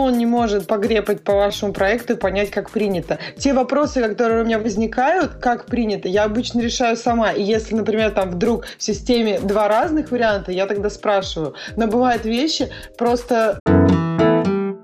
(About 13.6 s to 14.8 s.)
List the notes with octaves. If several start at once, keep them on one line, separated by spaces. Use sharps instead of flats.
F#2 E3 B3 E4 A4
F#3
E3
E3 A3 B3 E4 A4
G3